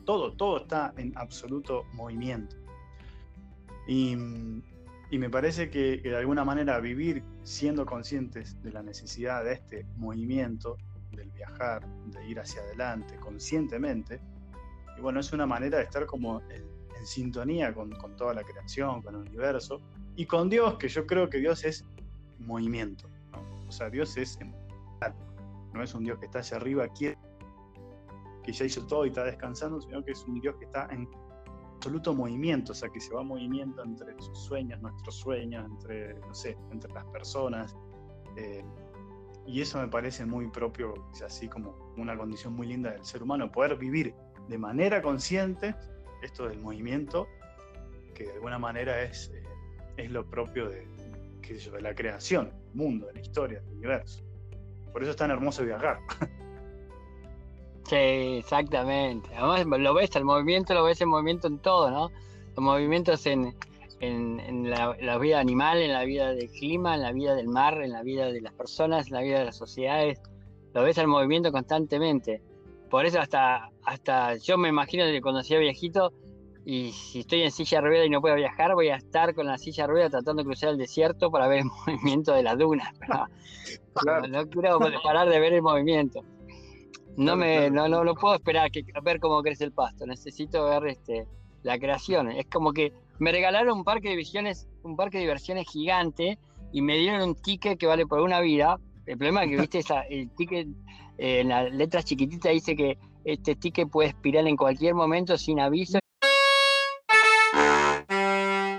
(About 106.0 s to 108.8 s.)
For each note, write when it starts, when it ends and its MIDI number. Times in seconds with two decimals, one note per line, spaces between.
106.22 106.90 73
107.10 107.20 69
107.23 107.46 69
107.54 107.92 38
108.10 108.76 55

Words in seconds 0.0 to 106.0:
todo, todo está en absoluto movimiento. Y, me parece que, de alguna manera vivir siendo conscientes de la necesidad de este movimiento, del viajar, de ir hacia adelante conscientemente, y bueno, es una manera de estar como en, sintonía con, toda la creación, con el universo, y con Dios, que yo creo que Dios es movimiento, o sea, Dios es no es un Dios que está hacia arriba, quieto que ya hizo todo y está descansando, sino que es un Dios que está en absoluto movimiento, o sea, que se va moviendo entre sus sueños, nuestros sueños, entre, no sé, entre las personas. Eh, y eso me parece muy propio, es así como una condición muy linda del ser humano, poder vivir de manera consciente esto del movimiento, que de alguna manera es, eh, es lo propio de, de la creación, del mundo, de la historia, del universo. Por eso es tan hermoso viajar. Sí, exactamente. Además lo ves, el movimiento lo ves en movimiento en todo, ¿no? Los movimientos en, la, vida animal, en la vida del clima, en la vida del mar, en la vida de las personas, en la vida de las sociedades. Lo ves el movimiento constantemente. Por eso hasta, hasta yo me imagino que cuando sea viejito y si estoy en silla de rueda y no puedo viajar, voy a estar con la silla de rueda tratando de cruzar el desierto para ver el movimiento de las dunas. No, no quiero parar de ver el movimiento. No me, no, no, puedo esperar que, a ver cómo crece el pasto. Necesito ver este, la creación. Es como que me regalaron un parque de visiones, un parque de diversiones gigante y me dieron un ticket que vale por una vida. El problema es que, viste, esa, el ticket eh, en las letras chiquititas dice que este ticket puede expirar en cualquier momento sin aviso